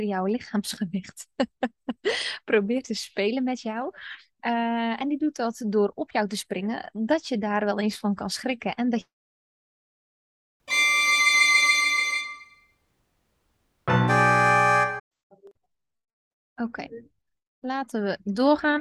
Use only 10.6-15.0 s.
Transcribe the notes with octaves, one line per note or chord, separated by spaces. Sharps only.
D6 C7
B1 B4 A5
G#4 D5 G5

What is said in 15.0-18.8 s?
Oké. Laten we doorgaan.